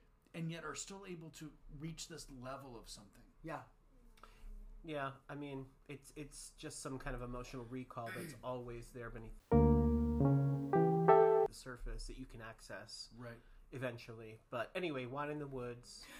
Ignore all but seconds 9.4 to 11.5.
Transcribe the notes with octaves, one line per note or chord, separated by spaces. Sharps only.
D2 A#3 A#4
C#3 C#4
E3 G4
G4 A4 E5 G5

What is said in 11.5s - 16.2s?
the surface that you can access Right. eventually. But anyway, Wine in the Woods.